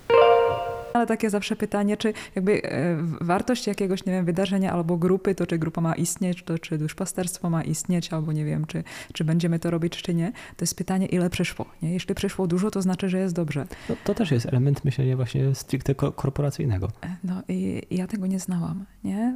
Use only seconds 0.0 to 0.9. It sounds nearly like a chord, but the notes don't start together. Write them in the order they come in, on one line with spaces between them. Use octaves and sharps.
A#4 C5 D5 F5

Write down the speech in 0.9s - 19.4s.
Ale takie zawsze pytanie, czy jakby e, wartość jakiegoś, nie wiem, wydarzenia albo grupy, to czy grupa ma istnieć, to czy duszpasterstwo ma istnieć, albo nie wiem, czy, czy będziemy to robić, czy nie. To jest pytanie, ile przyszło, nie? Jeśli przyszło dużo, to znaczy, że jest dobrze. No, to też jest element myślenia właśnie stricte korporacyjnego. E, no i ja tego nie znałam, nie?